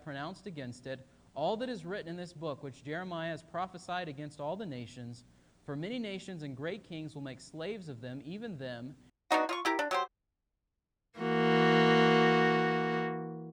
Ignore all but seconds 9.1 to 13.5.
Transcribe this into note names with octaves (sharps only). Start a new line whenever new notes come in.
B3 D4 D#4 F#4
F4 D#5 C#6
E4 G4 A#4
D4
F#3 G4 C5
E3 A#3 F#4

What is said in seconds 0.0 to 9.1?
pronounced against it, all that is written in this book which Jeremiah has prophesied against all the nations. For many nations and great kings will make slaves of them, even them,